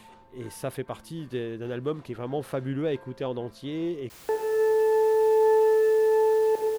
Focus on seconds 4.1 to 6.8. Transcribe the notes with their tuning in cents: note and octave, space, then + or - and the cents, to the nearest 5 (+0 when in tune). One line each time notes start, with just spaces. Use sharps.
A4 -10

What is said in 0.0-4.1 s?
Et ça fait partie d'un album qui est vraiment fabuleux à écouter en entier et